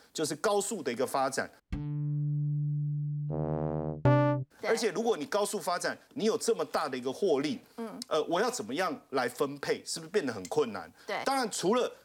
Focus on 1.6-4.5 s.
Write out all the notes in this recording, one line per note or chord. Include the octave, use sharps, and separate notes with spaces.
D3
D#2
C3 D4